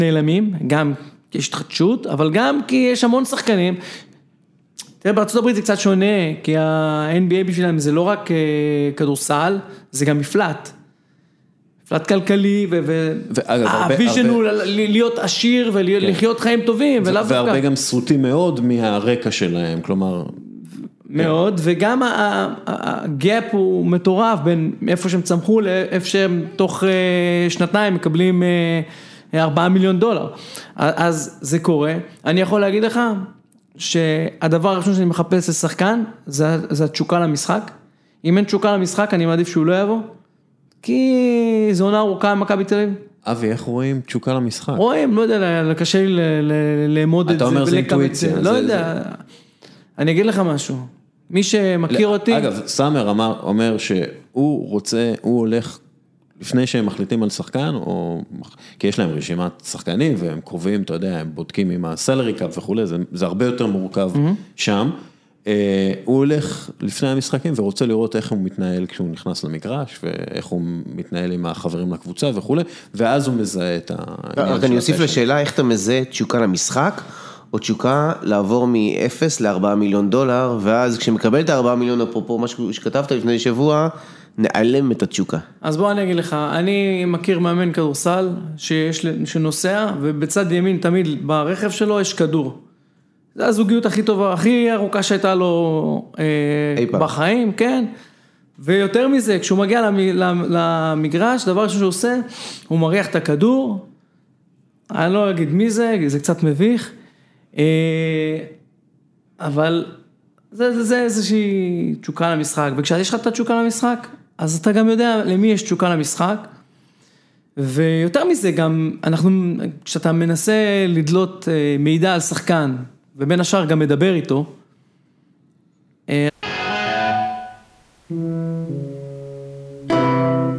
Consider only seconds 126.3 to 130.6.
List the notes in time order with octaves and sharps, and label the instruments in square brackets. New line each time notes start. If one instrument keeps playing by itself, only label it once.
[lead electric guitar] F#2 G#4
[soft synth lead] F#5
[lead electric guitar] G#3
A2
[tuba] E3
C#3
[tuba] C3 [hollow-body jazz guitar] E3 E4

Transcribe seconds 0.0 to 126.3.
נעלמים, גם כי יש התחדשות, אבל גם כי יש המון שחקנים. תראה, בארצות הברית זה קצת שונה, כי ה-NBA בשבילם זה לא רק אה, כדורסל, זה גם מפלט. מפלט כלכלי, והוויז'ן הוא להיות עשיר ולחיות חיים טובים, ולאו דווקא. והרבה גם סרוטים מאוד מהרקע שלהם, כלומר, מאוד, וגם הגאפ הוא מטורף בין איפה שהם צמחו לאיפה שהם תוך אה, שנתיים מקבלים אה, ארבעה מיליון דולר. אז זה קורה. אני יכול להגיד לך שהדבר הראשון שאני מחפש לשחקן זה, זה התשוקה למשחק. אם אין תשוקה למשחק אני מעדיף שהוא לא יבוא, כי זו עונה ארוכה במכבי תל אביב. אבי, איך רואים תשוקה למשחק? רואים, לא יודע, קשה לי לאמוד את אתה זה. אומר זה אינטואיציה, לא יודע. אני אגיד לך משהו. מי שמכיר אותי, אגב, סאמר אמר, אומר שהוא רוצה, הוא הולך, לפני שהם מחליטים על שחקן, או, כי יש להם רשימת שחקנים, והם קובעים, אתה יודע, הם בודקים עם הסלרי קאפ וכולי, זה, זה הרבה יותר מורכב שם. אה, הוא הולך לפני המשחקים ורוצה לראות איך הוא מתנהל כשהוא נכנס למגרש, ואיך הוא מתנהל עם החברים לקבוצה וכולי, ואז הוא מזהה את העניין רק של אני אוסיף. לשאלה, איך אתה מזהה תשוקה למשחק, או תשוקה לעבור מ-0 ל-4 מיליון דולר, ואז כשמקבל את ה-4 מיליון, אפרופו מה שכתבת לפני שבוע, נעלם את התשוקה. אז בוא אני אגיד לך, אני מכיר מאמן כדורסל שיש, שנוסע, ובצד ימין תמיד ברכב שלו יש כדור. זו הזוגיות הכי טובה, הכי ארוכה שהייתה לו אה. בחיים, כן. ויותר מזה, כשהוא מגיע למ, למ, למגרש, דבר ראשון שהוא עושה, הוא מריח את הכדור, אני לא אגיד מי זה, זה קצת מביך, אה, אבל זה, זה, זה איזושהי תשוקה למשחק, וכשיש לך את התשוקה למשחק, אז אתה גם יודע למי יש תשוקה למשחק, ויותר מזה גם, אנחנו, כשאתה מנסה לדלות אה, מידע על שחקן, ובין השאר גם מדבר איתו, אה,